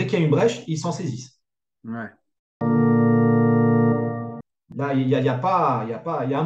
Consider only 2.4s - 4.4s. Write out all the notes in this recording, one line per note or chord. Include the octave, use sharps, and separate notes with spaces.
A#2 D3 A#3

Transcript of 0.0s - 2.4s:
Dès qu'il y a une brèche, ils s'en saisissent. Ouais.